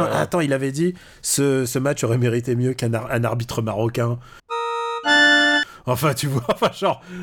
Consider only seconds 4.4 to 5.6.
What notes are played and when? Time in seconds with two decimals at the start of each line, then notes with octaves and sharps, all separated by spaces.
4.50 A#4 D#6 E6
5.05 D4 F5 A5 F#6 A6